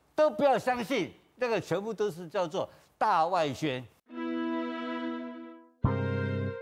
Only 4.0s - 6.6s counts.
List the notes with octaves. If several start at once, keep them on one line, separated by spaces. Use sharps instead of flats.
B3 E4
G2 C3 G#3 A#4 C5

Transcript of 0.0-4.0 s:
都不要相信，那个全部都是叫做大外宣。